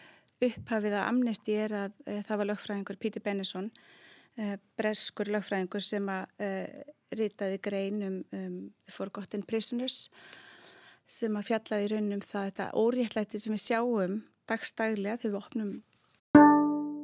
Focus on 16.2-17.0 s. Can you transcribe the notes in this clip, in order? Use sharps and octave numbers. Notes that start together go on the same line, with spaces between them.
D4